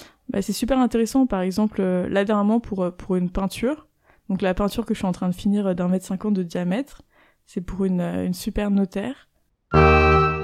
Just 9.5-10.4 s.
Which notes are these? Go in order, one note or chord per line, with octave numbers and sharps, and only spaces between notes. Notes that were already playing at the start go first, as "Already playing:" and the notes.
D#2 D#3 G4 E6